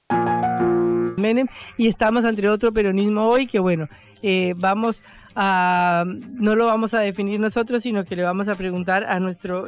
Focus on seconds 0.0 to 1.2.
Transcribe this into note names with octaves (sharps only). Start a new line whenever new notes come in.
A#2 F3 G#5
G#5
F#5
A#2 F3